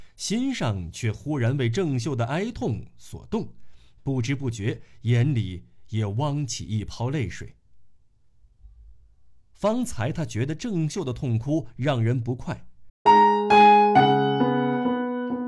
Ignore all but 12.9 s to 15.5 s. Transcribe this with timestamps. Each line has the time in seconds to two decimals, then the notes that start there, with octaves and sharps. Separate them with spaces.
13.05 G#3 A#5
13.50 G#3 G#5
13.95 C#3 F#5
14.40 B3
14.85 B3
15.30 B3